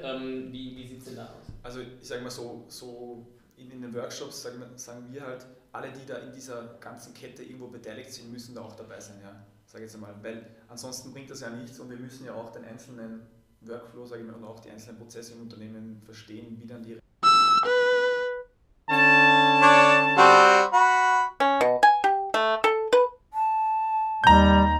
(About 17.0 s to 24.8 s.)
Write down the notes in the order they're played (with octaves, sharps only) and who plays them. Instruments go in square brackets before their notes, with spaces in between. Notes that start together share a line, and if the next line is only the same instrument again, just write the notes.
[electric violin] E6
B4
[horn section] D3 C#4 A5
[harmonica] D4 C#5
G3 C4 F#4
F#4 B5
[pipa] C#4
B2
G#5
G4
A3
A4
B4
[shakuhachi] A5
[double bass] D#2 [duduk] G3 [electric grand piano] A#5 G6